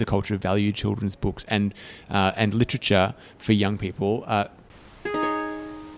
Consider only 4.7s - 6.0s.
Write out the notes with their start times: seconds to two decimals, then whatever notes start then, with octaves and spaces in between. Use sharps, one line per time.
5.05 G#4
5.14 D#4
5.23 C#5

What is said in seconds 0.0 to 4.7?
a culture value children's books and, uh, and literature for young people, uh,